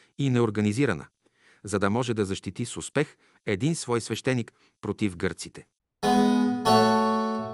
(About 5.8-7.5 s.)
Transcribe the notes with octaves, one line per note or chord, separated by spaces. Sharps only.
G#3 B3
A3 F#4 C#5